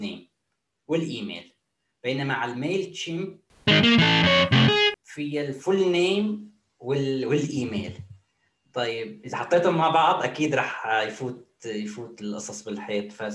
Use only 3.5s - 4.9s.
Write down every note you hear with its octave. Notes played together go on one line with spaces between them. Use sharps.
D#3 G#3
A#3
E3 A4
F2 C#5
C3 A3
G#4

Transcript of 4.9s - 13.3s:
في ال full name وال email طيب إذا حطيتهم مع بعض أكيد راح يفوت يفوت القصص بالحيط.